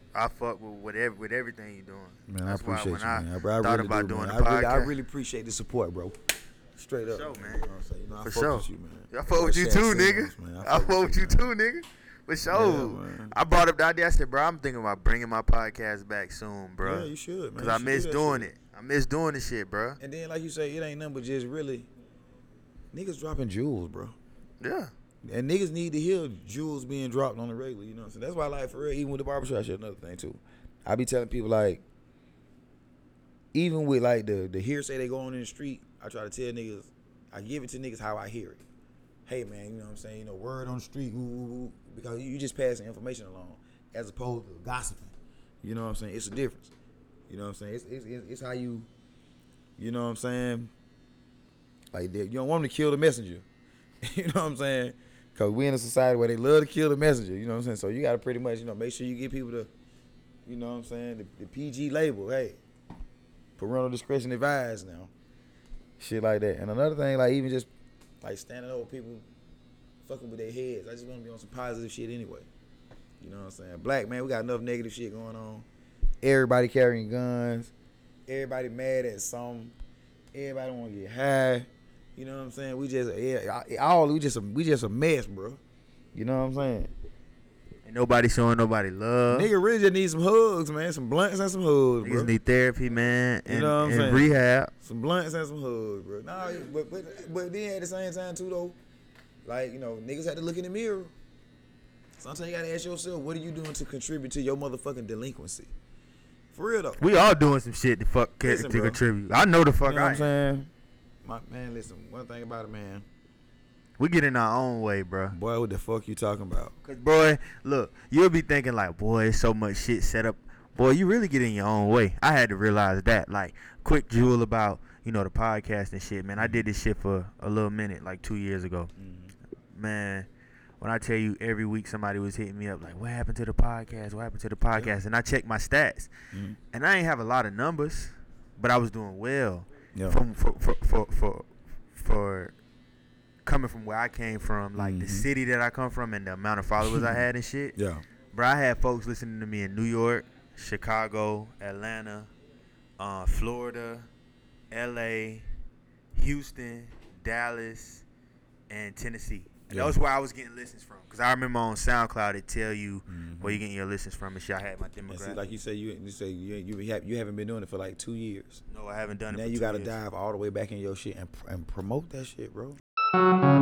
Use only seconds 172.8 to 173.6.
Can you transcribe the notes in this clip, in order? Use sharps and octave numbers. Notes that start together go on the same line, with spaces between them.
E6
F#3
C#3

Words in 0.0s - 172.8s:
I fuck with whatever with everything you're doing. man, That's I why appreciate when you, I man. I, I thought really about do, doing man. I really, I really appreciate the support, bro. Straight up, For sure, man. You know what I'm saying? You know, I For fuck sure. with you, man. I fuck with you too, nigga. man. I fuck with you too, nigga. For sure. man. I brought up the idea. I said, bro, I'm thinking about bringing my podcast back soon, bro. Yeah, you should, man. Cause I miss do doing shit. it. I miss doing the shit, bro. And then, like you say, it ain't nothing but just really niggas dropping jewels, bro. Yeah. And niggas need to hear jewels being dropped on the regular, you know what I'm saying? That's why, like, for real, even with the barbershop shit, another thing, too. I be telling people, like, even with, like, the, the hearsay they go on in the street, I try to tell niggas, I give it to niggas how I hear it. Hey, man, you know what I'm saying? You know, word on the street, ooh, ooh, ooh, because you, just passing information along as opposed to gossiping. You know what I'm saying? It's a difference. You know what I'm saying? It's, it's, it's, how you, you know what I'm saying? Like, you don't want them to kill the messenger. you know what I'm saying? Because we in a society where they love to kill the messenger. You know what I'm saying? So you got to pretty much, you know, make sure you get people to, you know what I'm saying, the, the PG label. Hey, parental discretion advised now. shit like that. And another thing, like even just like standing over people, fucking with their heads. I just want to be on some positive shit anyway. You know what I'm saying? Black man, we got enough negative shit going on. Everybody carrying guns. Everybody mad at something. Everybody want to get high. You know what I'm saying? We just yeah, all we just a, we just a mess, bro. You know what I'm saying? Ain't nobody showing nobody love. Nigga really just need some hugs, man. Some blunts and some hugs, bro. Niggas need therapy, man, and, You know what I'm and saying? rehab. Some blunts and some hugs, bro. Nah, but but but then at the same time too though, like you know, niggas had to look in the mirror. Sometimes you gotta ask yourself, what are you doing to contribute to your motherfucking delinquency? For real though. We all doing some shit to fuck to bro. contribute. I know the fuck You know I I'm am. saying? My man, listen. One thing about it, man. We get in our own way, bro. Boy, what the fuck you talking about? Cause boy, look, you'll be thinking like, boy, it's so much shit set up. Boy, you really get in your own way. I had to realize that. Like, quick jewel about you know the podcast and shit, man. I did this shit for a little minute, like two years ago. Man, when I tell you every week somebody was hitting me up like, what happened to the podcast? What happened to the podcast? And I checked my stats, Mhm. and I ain't have a lot of numbers, but I was doing well. Yeah. From for for for for, for coming from where I came from, like the Mhm. city that I come from, and the amount of followers I had and shit. Yeah. Bro, I had folks listening to me in New York, Chicago, Atlanta, uh, Florida, L.A., Houston, Dallas, and Tennessee. And Yeah. That's where I was getting listens from. Cause I remember on SoundCloud it tell you Mhm. where you getting your listens from and shit. I had my demographic. like you say, you you say you you have, you haven't been doing it for like two years. no, I haven't done it. Now you got to dive all the way back in your shit and and promote that shit, bro.